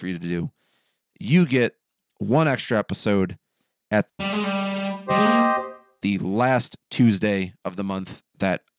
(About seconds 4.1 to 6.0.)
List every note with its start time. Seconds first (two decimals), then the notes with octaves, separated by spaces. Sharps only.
4.20 G3
4.33 G#3
4.44 G3
5.08 G3 G4 C5 D#5
5.18 G#3
5.25 A#3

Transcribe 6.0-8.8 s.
the last Tuesday of the month that